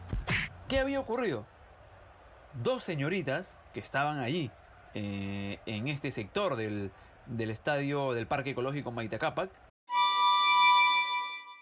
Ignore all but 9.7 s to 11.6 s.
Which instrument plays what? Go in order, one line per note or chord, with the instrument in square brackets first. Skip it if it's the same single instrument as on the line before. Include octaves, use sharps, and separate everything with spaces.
[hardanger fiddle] B5 D6